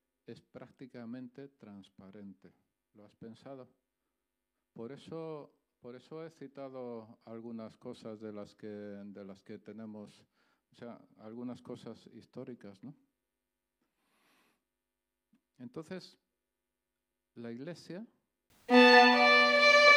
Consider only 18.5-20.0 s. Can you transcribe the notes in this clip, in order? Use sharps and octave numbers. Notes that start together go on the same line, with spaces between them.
B3 A5
D5
D5